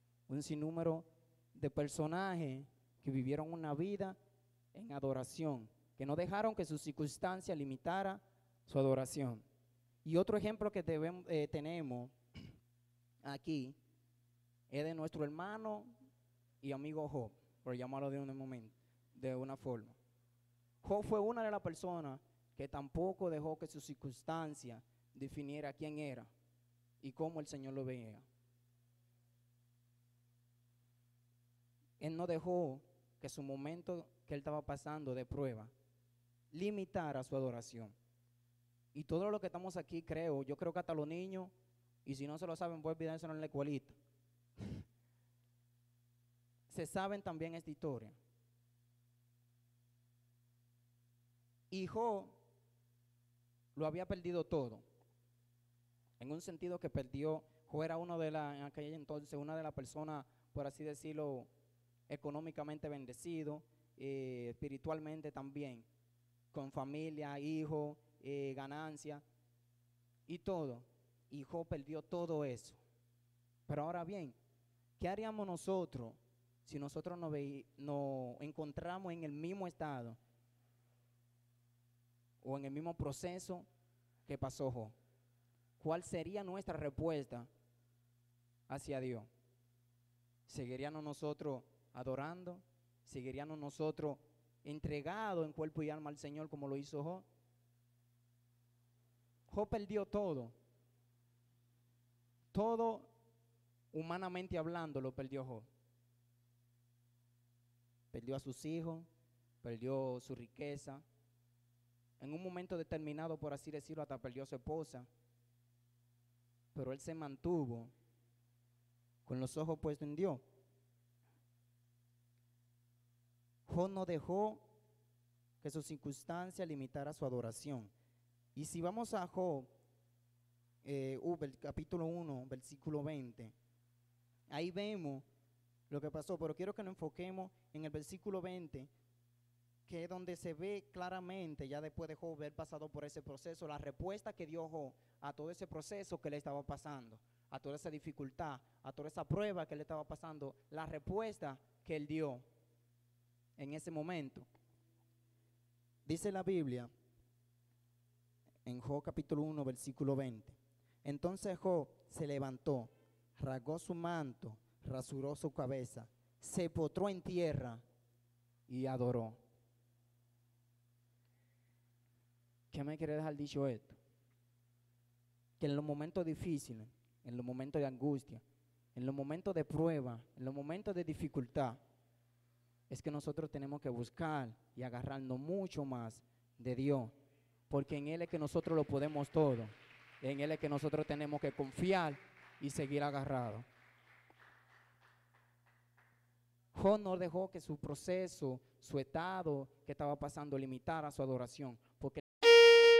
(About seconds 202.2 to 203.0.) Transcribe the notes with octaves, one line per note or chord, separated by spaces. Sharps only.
A#4